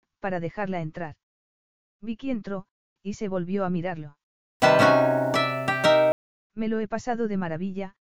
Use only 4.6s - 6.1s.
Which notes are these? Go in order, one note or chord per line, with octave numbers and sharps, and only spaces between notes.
C3 D#3 G3 B4 C5 A5
C3 C#4 D#4 F#4 G#5
D5 E5
G4
D#4 A#4 E5